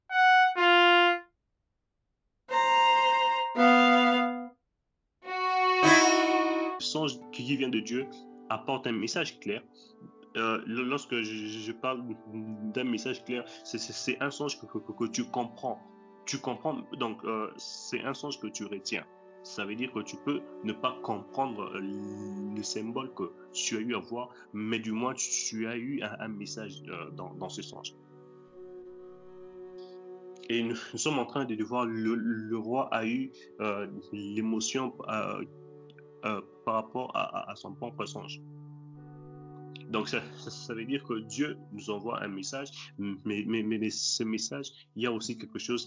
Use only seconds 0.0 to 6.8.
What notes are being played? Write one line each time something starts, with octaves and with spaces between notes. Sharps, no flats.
F#5
F4
C5 A#5
B3 F5
F#4
D#4 E4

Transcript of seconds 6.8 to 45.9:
songe qui vient de Dieu apporte un message clair. Lorsque je, parle d'un message clair, c'est un songe que, tu comprends. Tu comprends, donc c'est un songe que tu retiens. Ça veut dire que tu peux ne pas comprendre le symbole que tu as eu à voir, mais du moins tu as eu un, message euh, dans, ce sens. Et nous, sommes en train de voir le, roi a eu euh, l'émotion euh, par rapport à, son propre songe. Donc ça, veut dire que Dieu nous envoie un message, mais, ce message, il y a aussi quelque chose